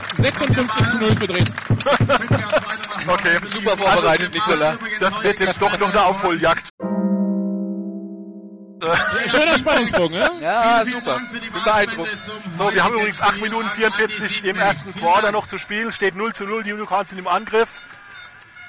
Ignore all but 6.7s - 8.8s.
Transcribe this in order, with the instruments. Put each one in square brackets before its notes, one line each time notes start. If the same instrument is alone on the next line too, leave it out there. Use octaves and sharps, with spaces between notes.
[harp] G3 G#3 E4 A#4 C5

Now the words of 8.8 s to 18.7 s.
äh. Schöner Spannungsbogen, ne? Ja, super. Beeindruckt. So, wir haben übrigens 8 Minuten 44 im ersten Quarter noch zu spielen. Steht 0 zu 0, die Unicorns sind im Angriff.